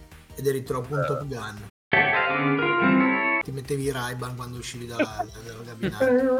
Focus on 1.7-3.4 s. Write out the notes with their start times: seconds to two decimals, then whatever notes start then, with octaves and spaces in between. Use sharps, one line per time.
1.93 G4 A4 C#5 E5 F#5
2.13 A4 C5 D#5 F5
2.29 D3 B3 C#4 G#4 D6
2.59 F4 A#4
2.80 E3 G3 C4
3.00 E4 A4 C#5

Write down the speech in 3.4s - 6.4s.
Ti mettevi i Ray-Ban quando uscivi dalla, dalla